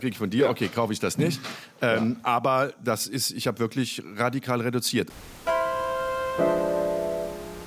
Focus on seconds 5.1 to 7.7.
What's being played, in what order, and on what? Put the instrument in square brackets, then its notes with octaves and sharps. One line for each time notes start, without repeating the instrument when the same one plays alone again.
[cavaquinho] E4 B5 C6 [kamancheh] C5 [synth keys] F6
[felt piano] F3 G#3 D4 [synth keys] B4 D5 E5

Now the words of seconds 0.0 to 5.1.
krieg ich von dir. Okay, kaufe ich das nicht. Ähm, ja. Aber das ist, ich habe wirklich radikal reduziert.